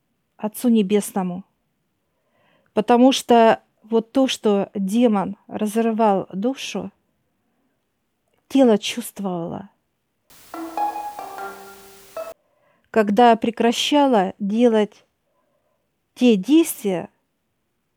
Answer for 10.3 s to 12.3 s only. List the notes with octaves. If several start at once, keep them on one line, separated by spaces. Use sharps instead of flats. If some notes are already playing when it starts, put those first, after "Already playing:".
E4
G#5
G4
G3
E5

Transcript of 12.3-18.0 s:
Когда прекращало делать те действия,